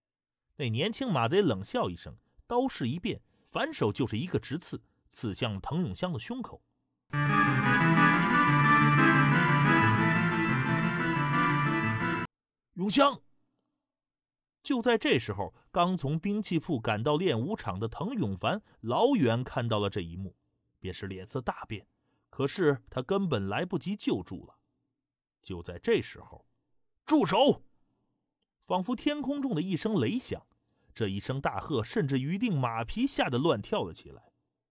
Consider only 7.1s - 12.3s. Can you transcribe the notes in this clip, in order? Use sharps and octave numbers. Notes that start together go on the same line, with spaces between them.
D3
G#3 D4
C3
G#3 B3
E3
G#3 B3 D4
F3
B3 D4
D3
A3 D4
D3
G#3 C4 E4
D3
F3 B3
D3
G#3 B3 E4
A2
E3 A3
F3
A3 E4
C3
E3 A3
F3
B3 E4
D3
F3 B3 D4
D3
A3 E4
A2
F3 B3 E4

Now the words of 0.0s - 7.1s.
那年轻马贼冷笑一声，刀势一变，反手就是一个直刺，刺向滕永香的胸口。